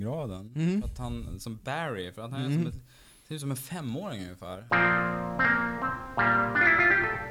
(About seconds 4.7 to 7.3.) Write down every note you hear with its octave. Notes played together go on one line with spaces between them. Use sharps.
A#2 F3 A#3 C4
C4
A#3
C4
A#2 G3 A#3
D4
F4
E4
F4
G4
A4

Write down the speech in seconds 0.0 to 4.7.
graden. Mm. För att han, som Barry, för att han är Mm. som ett, ser ut som en femåring ungefär.